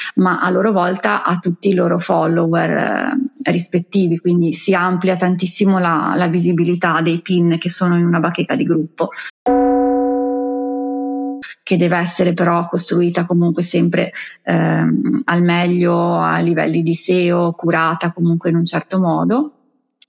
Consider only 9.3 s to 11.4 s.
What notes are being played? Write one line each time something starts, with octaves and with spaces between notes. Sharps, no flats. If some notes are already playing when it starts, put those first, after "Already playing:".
C#4 B4 F#5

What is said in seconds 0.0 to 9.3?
ma a loro volta a tutti i loro follower eh, rispettivi, quindi si amplia tantissimo la, la, visibilità dei pin che sono in una bacheca di gruppo,